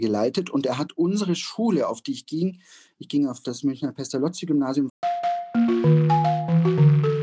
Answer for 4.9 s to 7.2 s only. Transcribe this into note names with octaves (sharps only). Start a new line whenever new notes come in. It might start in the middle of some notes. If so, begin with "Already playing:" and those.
F5
F5
A#3
F4
D#3
G#5
F5
E3
F#4
D3
A4